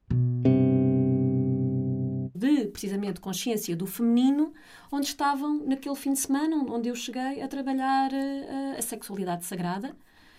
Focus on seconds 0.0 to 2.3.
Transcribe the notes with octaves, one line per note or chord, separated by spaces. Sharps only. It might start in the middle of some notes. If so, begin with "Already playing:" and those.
B2
G2 C3